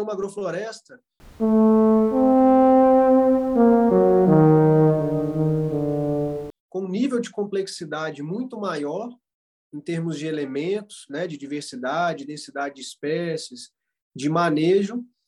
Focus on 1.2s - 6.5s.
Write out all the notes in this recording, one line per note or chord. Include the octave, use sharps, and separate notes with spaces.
A3
C4
A#3
F#3
D#3
D3
D#3
D3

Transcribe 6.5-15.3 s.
com um nível de complexidade muito maior em termos de elementos, né, de diversidade, densidade de espécies, de manejo